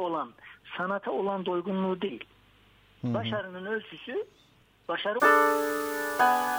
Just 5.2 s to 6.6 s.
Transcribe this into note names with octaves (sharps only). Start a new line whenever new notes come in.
D4 G#4 A4 B5
B3 G#5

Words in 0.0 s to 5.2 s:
olan, sanata olan doygunluğu değil. Başarının ölçüsü başarı